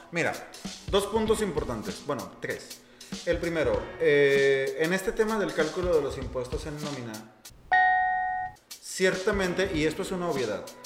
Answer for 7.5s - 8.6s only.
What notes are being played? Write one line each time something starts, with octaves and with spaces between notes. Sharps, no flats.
F#5 G#5 A#6